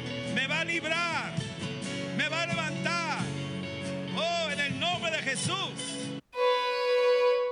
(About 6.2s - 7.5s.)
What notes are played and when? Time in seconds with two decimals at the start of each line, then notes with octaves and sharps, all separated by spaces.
6.35 B4 C#5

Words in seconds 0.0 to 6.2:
Me va a librar. Me va a levantar. Oh, en el nombre de Jesús.